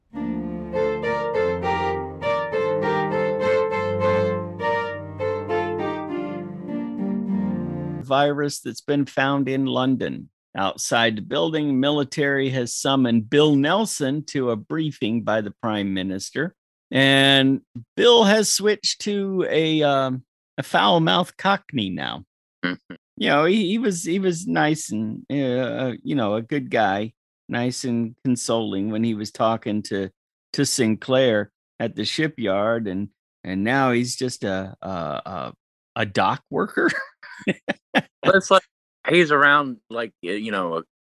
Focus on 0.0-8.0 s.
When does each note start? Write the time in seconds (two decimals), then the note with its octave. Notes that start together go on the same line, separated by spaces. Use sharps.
0.15 D2 D3 F3 A#3 D4
0.74 A4 C5
1.04 A#4 D5
1.34 F2 D#3 A4 C5
1.63 G4 A#4
2.22 A#4 D5
2.52 G2 D#3 A4 C5
2.82 G4 A#4
3.12 A4 C5
3.41 A4 C5
3.71 G2 F3 A4 C5
4.01 A4 C5
4.60 A#4 D5
4.90 G2 D#3
5.20 A4 C5
5.49 F4 A4
5.79 D#4 G4
6.08 G2 D3 F3 D4 F4
6.68 A#3 D4
6.97 G3 A#3
7.27 F2 D3 F3 G3 A#3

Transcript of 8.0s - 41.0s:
virus that's been found in London. Outside the building, military has summoned Bill Nelson to a briefing by the prime minister. And Bill has switched to a, um, a foul mouthed cockney now. Mhm. You know, he, he was he was nice and uh, you know a good guy, nice and consoling when he was talking to to Sinclair at the shipyard, and and now he's just a a a, a dock worker. but it's like he's around like you know